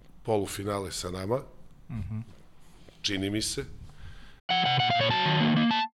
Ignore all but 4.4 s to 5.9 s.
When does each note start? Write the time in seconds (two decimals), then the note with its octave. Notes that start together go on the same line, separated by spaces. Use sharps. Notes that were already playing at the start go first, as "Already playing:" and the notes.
4.50 F3 F#5
4.66 C3 F#5
4.80 A#2 F#5
4.90 F5
4.95 A#2
5.01 C#5
5.10 F#3 A5
5.25 D#3
5.41 A#3
5.56 A#3
5.71 A5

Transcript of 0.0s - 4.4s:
polufinale sa nama. Uh -huh. Čini mi se.